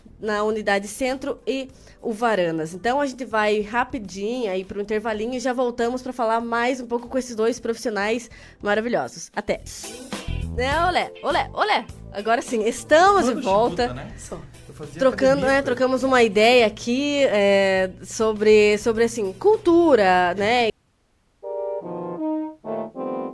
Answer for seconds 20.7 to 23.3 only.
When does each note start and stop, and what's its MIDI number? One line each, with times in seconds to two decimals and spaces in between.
21.43 21.81 67
21.43 21.81 68
21.43 21.81 70
21.43 21.81 74
21.81 22.18 40
21.81 22.18 47
21.81 22.18 51
21.81 22.18 53
22.18 22.48 63
22.65 22.83 39
22.65 22.83 46
22.65 22.83 51
22.65 22.83 57
22.95 23.27 51
22.95 23.27 53
22.95 23.27 55
22.95 23.27 57
22.95 23.27 59
22.95 23.27 60